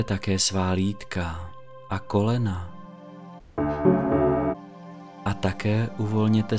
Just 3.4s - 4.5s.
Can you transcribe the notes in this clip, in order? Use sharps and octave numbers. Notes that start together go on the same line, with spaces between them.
D2
C#3 F#3 A3
D2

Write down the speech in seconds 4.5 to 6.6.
A také uvolněte